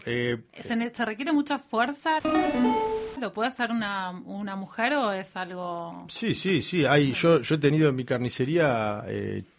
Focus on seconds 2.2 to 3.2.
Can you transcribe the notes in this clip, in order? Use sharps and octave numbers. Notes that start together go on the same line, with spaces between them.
D#4
F#4
D4
B3
A4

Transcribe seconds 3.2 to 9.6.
¿Lo puede hacer una, una mujer o es algo...? Sí, sí, sí. Hay, yo, yo he tenido en mi carnicería eh,